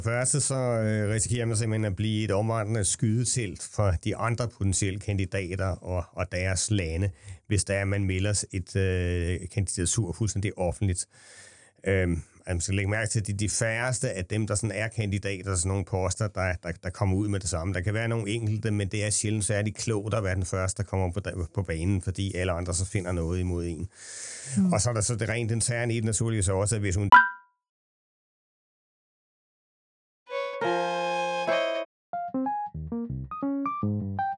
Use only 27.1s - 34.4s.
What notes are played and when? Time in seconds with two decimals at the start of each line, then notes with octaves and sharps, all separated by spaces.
27.12 B5 F6 G6
30.28 B4 C#5
30.61 F3 A#4 C5 G#5
31.47 E4 C5 C#5 D#5
32.13 F5
32.34 C4
32.46 G#5
32.75 D#2
32.92 A#3
33.10 C2
33.31 D#6
33.43 C#4
33.66 D6
33.83 G#2
34.02 G2
34.19 G5